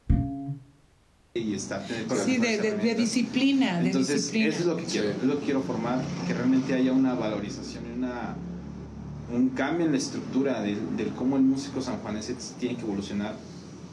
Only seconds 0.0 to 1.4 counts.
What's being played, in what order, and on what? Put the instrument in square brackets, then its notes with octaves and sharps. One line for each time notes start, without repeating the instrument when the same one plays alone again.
[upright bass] C#3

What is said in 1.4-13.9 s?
y estar Sí, de, de- de disciplina, de Entonces, disciplina. eso es lo que quiero, Sí. es lo que quiero formar, que realmente haya una valorización y una, un cambio en la estructura del, del cómo el músico sanjuanese tiene que evolucionar